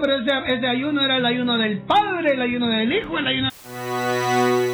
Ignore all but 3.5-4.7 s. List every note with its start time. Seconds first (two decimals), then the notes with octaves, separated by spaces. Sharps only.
3.63 B2 B3 F#4 B6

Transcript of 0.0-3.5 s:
pero ese, ese, ayuno era el ayuno del Padre, el ayuno del Hijo, el ayuno